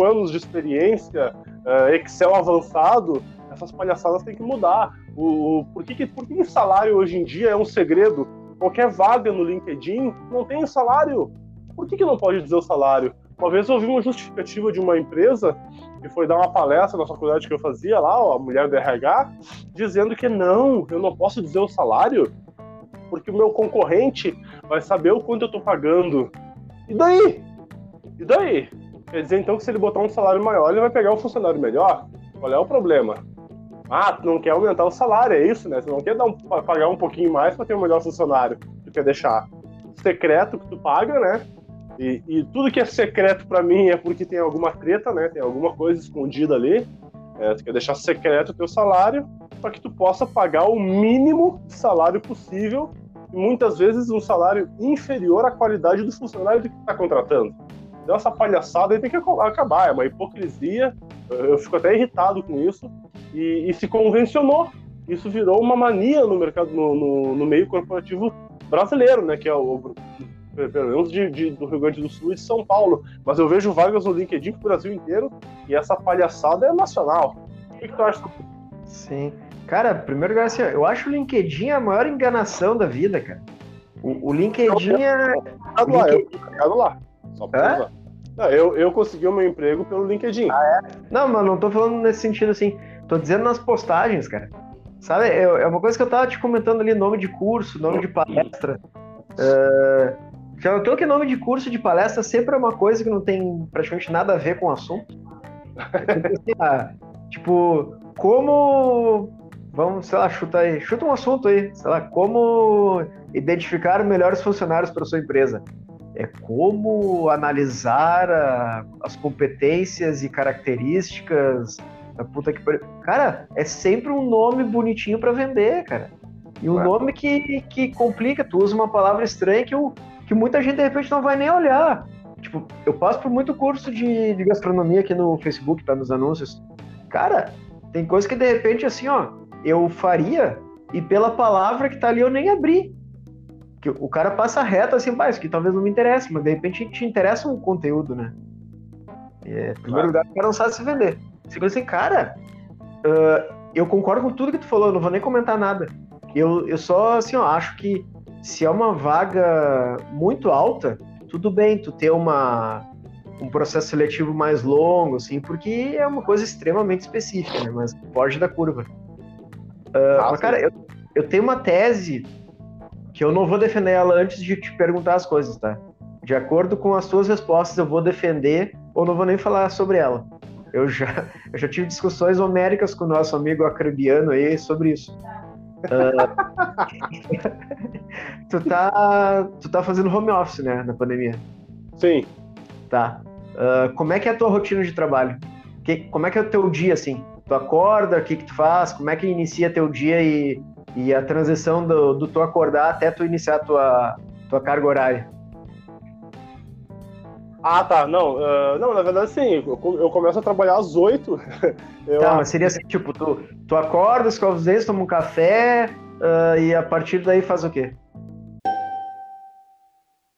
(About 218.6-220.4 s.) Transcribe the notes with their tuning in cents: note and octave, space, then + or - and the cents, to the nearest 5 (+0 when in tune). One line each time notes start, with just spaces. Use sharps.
G5 -10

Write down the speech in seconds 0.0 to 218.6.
anos de experiência, uh, Excel avançado, essas palhaçadas têm que mudar. O, o, por, que, que, por que o salário hoje em dia é um segredo? Qualquer vaga no LinkedIn não tem salário. Por que, que não pode dizer o salário? Uma vez eu ouvi uma justificativa de uma empresa que foi dar uma palestra na faculdade que eu fazia lá, ó, a mulher do RH, dizendo que não, eu não posso dizer o salário, porque o meu concorrente vai saber o quanto eu tô pagando. E daí? E daí? Quer dizer então que se ele botar um salário maior, ele vai pegar um funcionário melhor? Qual é o problema? Ah, tu não quer aumentar o salário, é isso, né? Tu não quer dar um, pagar um pouquinho mais para ter um melhor funcionário. Tu quer deixar secreto que tu paga, né? E, e tudo que é secreto para mim é porque tem alguma treta, né? Tem alguma coisa escondida ali. É, tu quer deixar secreto o teu salário para que tu possa pagar o mínimo de salário possível e muitas vezes um salário inferior à qualidade do funcionário que está contratando. Então essa palhaçada aí tem que acabar, é uma hipocrisia. Eu fico até irritado com isso e, e se convencionou. Isso virou uma mania no mercado, no, no, no meio corporativo brasileiro, né? Que é o pelo menos de, de, do Rio Grande do Sul e de São Paulo. Mas eu vejo vagas no LinkedIn pro Brasil inteiro e essa palhaçada é nacional. O que, que tu acha? Sim. Cara, primeiro lugar, assim, eu acho o LinkedIn a maior enganação da vida, cara. O, o LinkedIn é. Tá lá, LinkedIn... eu lá. Só pra não, eu, eu consegui o meu emprego pelo LinkedIn. Ah, é? Não, mas não tô falando nesse sentido assim. Tô dizendo nas postagens, cara. Sabe, é, é uma coisa que eu tava te comentando ali, nome de curso, nome de palestra. Uh, notou que nome de curso de palestra sempre é uma coisa que não tem praticamente nada a ver com o assunto? ah, tipo, como. Vamos, sei lá, chuta aí. Chuta um assunto aí. Sei lá, como identificar melhores funcionários para sua empresa. É como analisar a, as competências e características da puta que. Cara, é sempre um nome bonitinho para vender, cara. E um nome que, que complica. Tu usa uma palavra estranha que, o, que muita gente de repente não vai nem olhar. Tipo, eu passo por muito curso de, de gastronomia aqui no Facebook, tá nos anúncios. Cara, tem coisa que de repente, assim, ó, eu faria e pela palavra que tá ali eu nem abri. Que o cara passa reto assim, mas que talvez não me interesse, mas de repente te interessa um conteúdo, né? É, em primeiro lugar, o cara não sabe se vender. Segundo assim, cara, uh, eu concordo com tudo que tu falou, eu não vou nem comentar nada. Eu, eu só, assim, ó, acho que se é uma vaga muito alta, tudo bem tu ter uma, um processo seletivo mais longo, assim, porque é uma coisa extremamente específica, né? Mas foge da curva. Uh, mas, cara, eu, eu tenho uma tese que eu não vou defender ela antes de te perguntar as coisas, tá? De acordo com as suas respostas, eu vou defender ou não vou nem falar sobre ela. Eu já, eu já tive discussões homéricas com o nosso amigo acrebiano aí sobre isso. Uh, tu, tá, tu tá fazendo home office, né, na pandemia? Sim. Tá. Uh, como é que é a tua rotina de trabalho? Que, como é que é o teu dia, assim? Tu acorda, o que que tu faz? Como é que inicia teu dia e, e a transição do, do tu acordar até tu iniciar a tua, tua carga horária? Ah, tá. Não, uh, não na verdade, sim. Eu, eu, começo a trabalhar às oito. Tá, mas seria assim, tipo, tu, tu acorda, escova os dentes, toma um café uh, e a partir daí faz o quê?